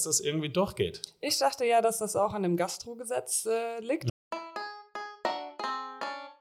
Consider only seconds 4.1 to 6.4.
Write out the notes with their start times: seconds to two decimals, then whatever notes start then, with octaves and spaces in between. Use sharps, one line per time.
4.32 E4
4.56 G#4
4.95 G#4
5.25 D4 F#4 E5 F#5 A#5
5.59 C4 G#4
6.01 C#4 D4